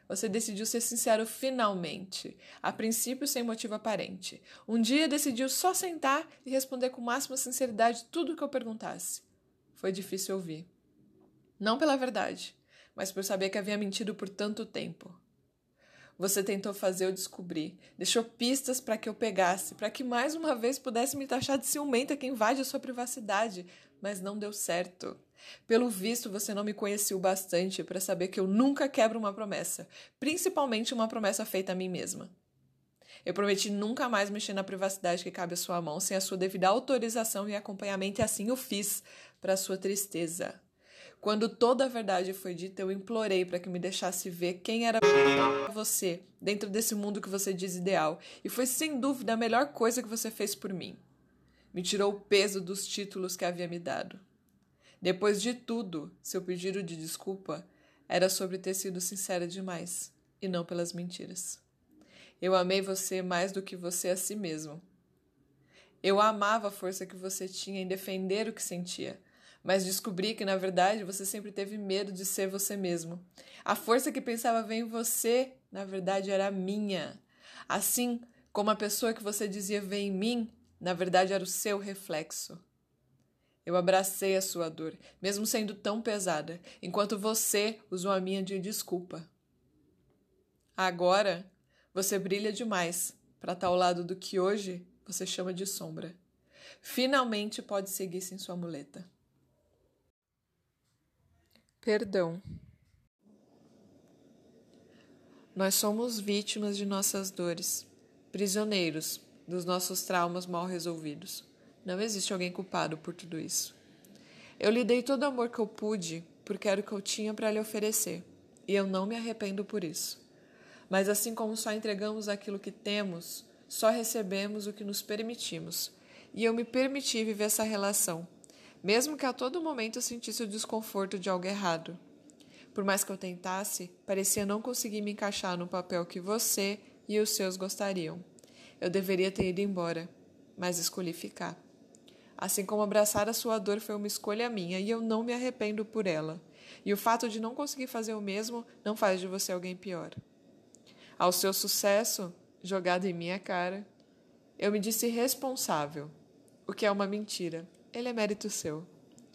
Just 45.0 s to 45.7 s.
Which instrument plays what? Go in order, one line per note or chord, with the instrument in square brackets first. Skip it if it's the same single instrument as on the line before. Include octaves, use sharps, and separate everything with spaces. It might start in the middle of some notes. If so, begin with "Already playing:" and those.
[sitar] F#3 [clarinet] G#4
[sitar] C#3
C#3
A#2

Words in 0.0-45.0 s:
você decidiu ser sincero finalmente, a princípio sem motivo aparente. Um dia decidiu só sentar e responder com máxima sinceridade tudo o que eu perguntasse. Foi difícil ouvir. Não pela verdade, mas por saber que havia mentido por tanto tempo. Você tentou fazer eu descobrir, deixou pistas para que eu pegasse, para que mais uma vez pudesse me taxar de ciumenta que invade a sua privacidade, mas não deu certo. Pelo visto, você não me conheceu bastante para saber que eu nunca quebro uma promessa, principalmente uma promessa feita a mim mesma. Eu prometi nunca mais mexer na privacidade que cabe à sua mão sem a sua devida autorização e acompanhamento, e assim o fiz, para sua tristeza. Quando toda a verdade foi dita, eu implorei para que me deixasse ver quem era